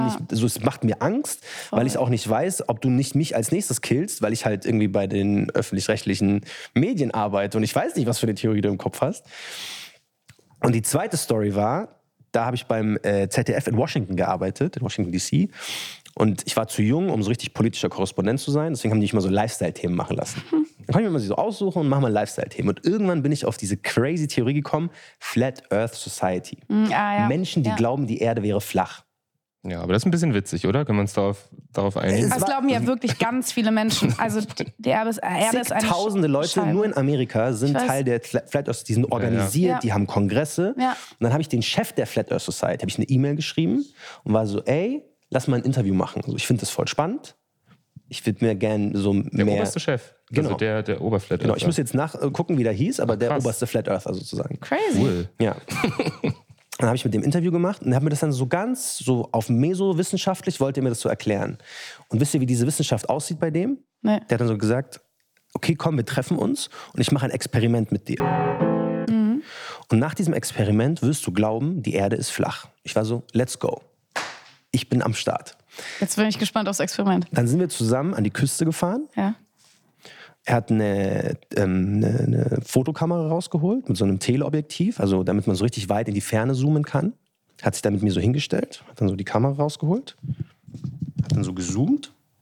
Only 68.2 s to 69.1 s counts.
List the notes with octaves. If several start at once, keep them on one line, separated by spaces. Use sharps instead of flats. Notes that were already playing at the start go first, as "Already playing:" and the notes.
Already playing: E1 E2 C#3
E3 A3 C4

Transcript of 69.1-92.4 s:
Und nach diesem Experiment wirst du glauben, die Erde ist flach. Ich war so, let's go. Ich bin am Start. Jetzt bin ich gespannt aufs Experiment. Dann sind wir zusammen an die Küste gefahren. Ja. Er hat eine, ähm, eine, eine Fotokamera rausgeholt mit so einem Teleobjektiv, also damit man so richtig weit in die Ferne zoomen kann. Hat sich dann mit mir so hingestellt, hat dann so die Kamera rausgeholt, hat dann so gezoomt.